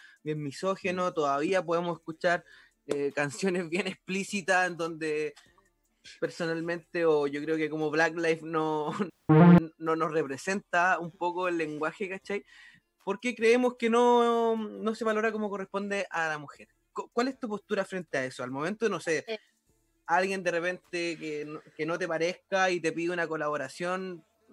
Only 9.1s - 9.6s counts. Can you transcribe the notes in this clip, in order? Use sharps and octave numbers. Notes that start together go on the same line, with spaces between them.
D#3
F3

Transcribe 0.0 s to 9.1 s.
bien misógeno. Todavía podemos escuchar eh, canciones bien explícitas en donde personalmente, o yo creo que como Black Life no,